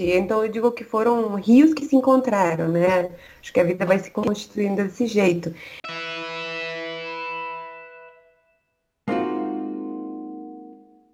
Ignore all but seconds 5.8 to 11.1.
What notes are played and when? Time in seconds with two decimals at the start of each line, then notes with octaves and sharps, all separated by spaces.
5.85 B4 E5
9.08 G#3 A#3 C4 D#4 F4 F#4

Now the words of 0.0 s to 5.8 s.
Então eu digo que foram rios que se encontraram, né? Acho que a vida vai se constituindo desse jeito.